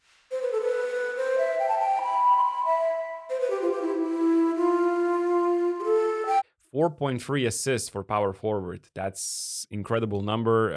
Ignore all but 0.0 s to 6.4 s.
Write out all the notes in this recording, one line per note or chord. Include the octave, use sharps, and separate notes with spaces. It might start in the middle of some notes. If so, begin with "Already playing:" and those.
C5
B4
A4
B4
C5
E5
G5
A5
G5
B5
C6
B5
E5
C5
B4
G4
F4
G4
E4
E4
F4
G4
A4
G5